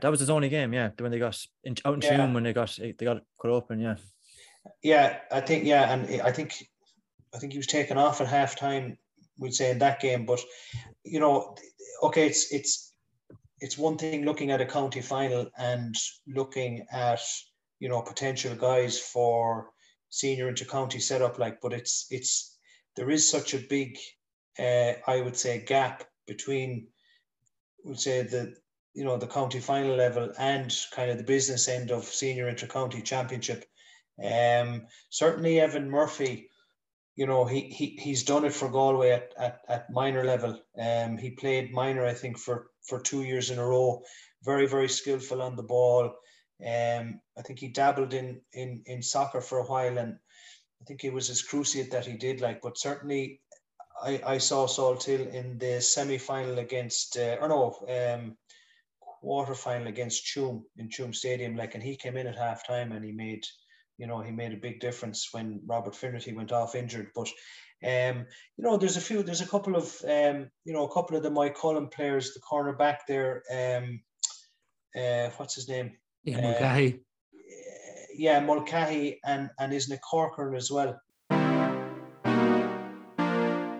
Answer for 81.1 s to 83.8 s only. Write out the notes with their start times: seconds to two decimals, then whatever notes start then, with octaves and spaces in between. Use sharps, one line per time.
81.30 C3 D#3 G3 C4 E4
82.24 B2 G3 A#3 D#4 F#4
83.18 F3 A#3 D4